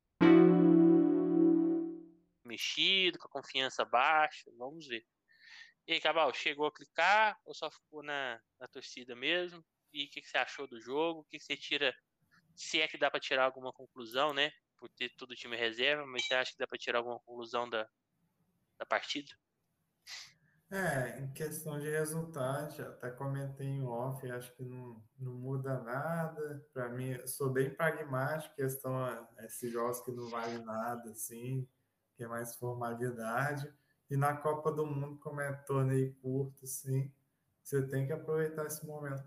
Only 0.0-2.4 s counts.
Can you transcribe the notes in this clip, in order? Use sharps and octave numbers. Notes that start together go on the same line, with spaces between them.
F3 D4 E4 F#4